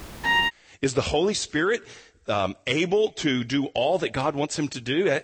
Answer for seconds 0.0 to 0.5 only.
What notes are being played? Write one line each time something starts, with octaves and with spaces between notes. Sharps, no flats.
A#5